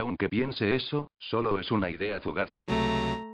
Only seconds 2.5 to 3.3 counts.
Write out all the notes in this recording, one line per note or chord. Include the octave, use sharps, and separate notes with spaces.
C#2 C3 F#3 A3 A#5